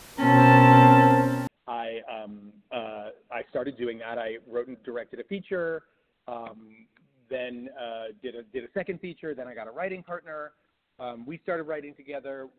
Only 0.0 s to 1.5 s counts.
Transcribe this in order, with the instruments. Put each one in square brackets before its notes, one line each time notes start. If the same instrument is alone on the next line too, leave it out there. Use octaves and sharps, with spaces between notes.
[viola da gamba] B2 C#4 [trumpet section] C4 A#4 A5